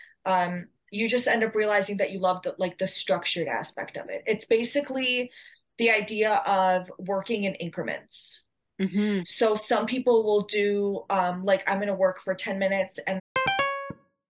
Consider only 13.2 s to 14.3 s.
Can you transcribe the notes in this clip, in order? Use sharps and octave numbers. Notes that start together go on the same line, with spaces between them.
C5
G5
C#5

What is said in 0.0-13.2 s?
um, you just end up realizing that you love the like the structured aspect of it. It's basically the idea of working in increments. Mm-hmm. So some people will do um, like I'm going to work for 10 minutes and